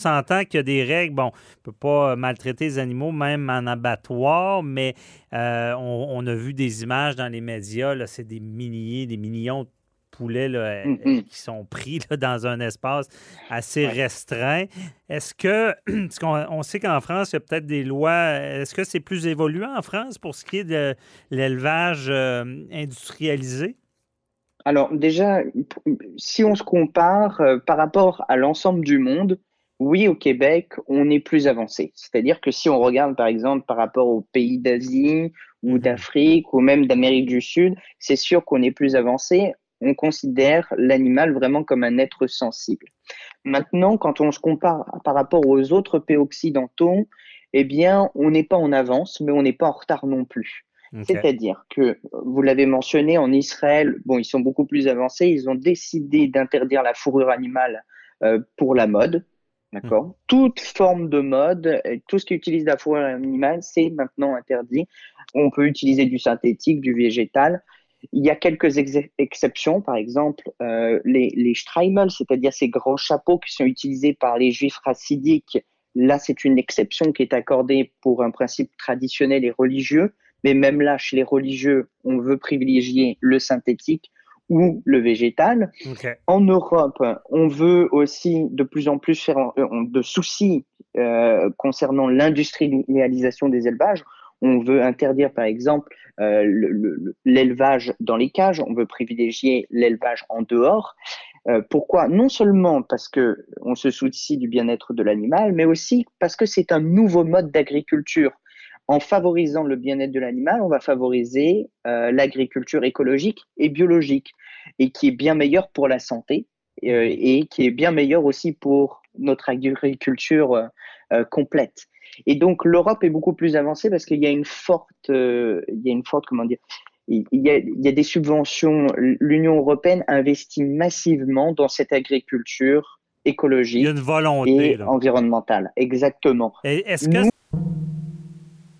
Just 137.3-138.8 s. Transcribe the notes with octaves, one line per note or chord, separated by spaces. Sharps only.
D#3 F3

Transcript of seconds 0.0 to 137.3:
s'entend qu'il y a des règles. Bon, on ne peut pas maltraiter les animaux, même en abattoir, mais euh, on, a vu des images dans les médias. Là, c'est des milliers, des millions de poulets là, mm-hmm. qui sont pris dans un espace assez restreint. Est-ce que, on, sait qu'en France, il y a peut-être des lois, est-ce que c'est plus évolué en France pour ce qui est de l'élevage euh, industrialisé? Alors déjà, si on se compare euh, par rapport à l'ensemble du monde, oui, au Québec, on est plus avancé. C'est-à-dire que si on regarde par exemple par rapport aux pays d'Asie ou mm-hmm. d'Afrique ou même d'Amérique du Sud, c'est sûr qu'on est plus avancé on considère l'animal vraiment comme un être sensible. Maintenant, quand on se compare par rapport aux autres pays occidentaux, eh bien, on n'est pas en avance, mais on n'est pas en retard non plus. C'est-à-dire que, vous l'avez mentionné, en Israël, bon, ils sont beaucoup plus avancés, ils ont décidé d'interdire la fourrure animale euh, pour la mode, d'accord? Mmh. Toute forme de mode, tout ce qui utilise la fourrure animale, c'est maintenant interdit. On peut utiliser du synthétique, du végétal, il y a quelques exceptions, par exemple euh, les, les Streimel, c'est-à-dire ces grands chapeaux qui sont utilisés par les juifs racidiques. Là, c'est une exception qui est accordée pour un principe traditionnel et religieux, mais même là, chez les religieux, on veut privilégier le synthétique ou le végétal. En Europe, on veut aussi de plus en plus faire euh, de soucis euh, concernant l'industrialisation des élevages. On veut interdire, par exemple, euh, le- le- l'élevage dans les cages. On veut privilégier l'élevage en dehors. Euh, pourquoi? Non seulement parce que on se soucie du bien-être de l'animal, mais aussi parce que c'est un nouveau mode d'agriculture. En favorisant le bien-être de l'animal, on va favoriser euh, l'agriculture écologique et biologique, et qui est bien meilleure pour la santé et qui est bien meilleure aussi pour notre agriculture complète. Et donc l'Europe est beaucoup plus avancée parce qu'il y a une forte, euh, il y a une forte, comment dire, il y a, il y a des subventions. L'Union européenne investit massivement dans cette agriculture Il y écologique a une volonté. et là. environnementale. Exactement. Et Est-ce que Nous,